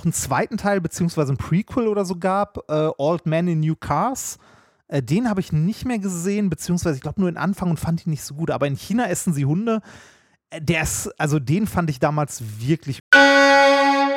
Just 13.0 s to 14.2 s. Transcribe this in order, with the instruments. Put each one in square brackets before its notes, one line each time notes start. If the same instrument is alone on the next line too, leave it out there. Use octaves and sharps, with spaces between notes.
[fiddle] C#4 [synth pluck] F#6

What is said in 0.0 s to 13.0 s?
einen zweiten Teil beziehungsweise ein Prequel oder so gab, äh, Old Man in New Cars. Äh, den habe ich nicht mehr gesehen, beziehungsweise ich glaube nur den Anfang und fand ihn nicht so gut. Aber in China essen sie Hunde. Äh, Der ist, also den fand ich damals wirklich